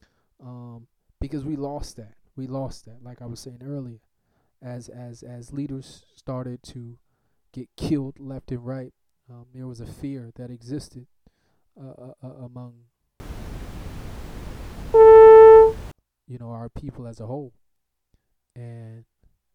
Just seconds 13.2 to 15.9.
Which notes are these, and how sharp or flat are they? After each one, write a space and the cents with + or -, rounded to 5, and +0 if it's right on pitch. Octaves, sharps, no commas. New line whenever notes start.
A4 +10